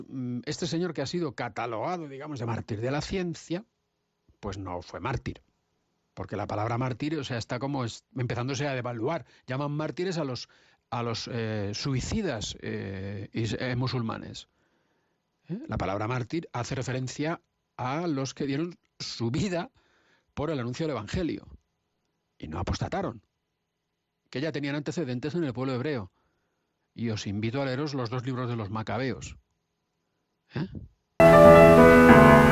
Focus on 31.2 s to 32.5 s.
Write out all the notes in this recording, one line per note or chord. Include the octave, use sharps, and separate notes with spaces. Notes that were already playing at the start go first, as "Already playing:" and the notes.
Already playing: E2 E5
D5
E2
E5
B3
D2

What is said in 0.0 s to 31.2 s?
mm, este señor que ha sido catalogado, digamos, de mártir de la ciencia, pues no fue mártir. Porque la palabra mártir, o sea, está como empezándose a devaluar. Llaman mártires a los, a los eh, suicidas eh, eh, musulmanes. La palabra mártir hace referencia a los que dieron su vida por el anuncio del Evangelio y no apostataron, que ya tenían antecedentes en el pueblo hebreo. Y os invito a leeros los dos libros de los macabeos. ¿Eh?